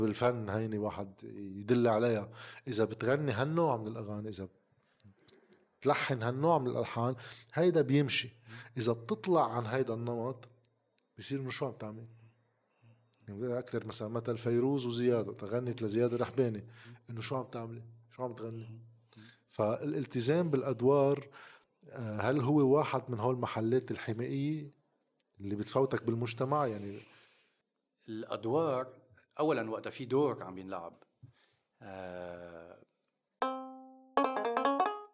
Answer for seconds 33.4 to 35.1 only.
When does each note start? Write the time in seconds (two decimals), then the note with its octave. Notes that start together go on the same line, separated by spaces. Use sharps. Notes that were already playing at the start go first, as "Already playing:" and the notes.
33.42 C4
34.17 C#4
34.24 C4
34.36 G#3
34.45 A#3
34.57 C4
34.65 C#4
34.80 F#4
34.86 G#4